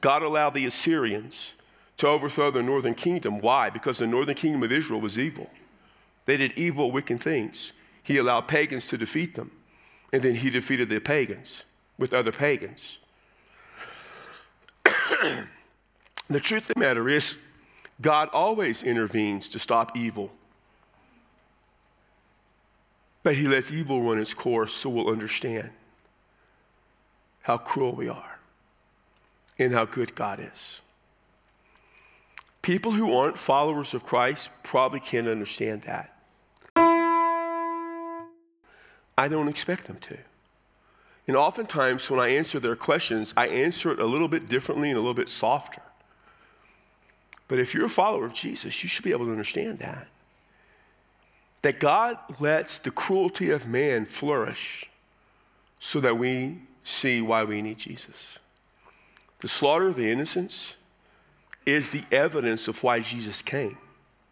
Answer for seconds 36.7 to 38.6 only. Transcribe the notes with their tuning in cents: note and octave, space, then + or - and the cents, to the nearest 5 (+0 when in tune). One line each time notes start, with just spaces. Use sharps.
E4 +20